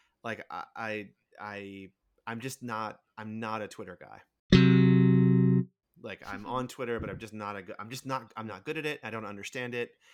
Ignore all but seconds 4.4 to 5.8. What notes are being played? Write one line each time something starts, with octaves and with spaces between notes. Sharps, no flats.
C3 F#3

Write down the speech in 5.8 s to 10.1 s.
Like I'm on Twitter, but I'm just not a good. I'm just not. I'm not good at it. I don't understand it.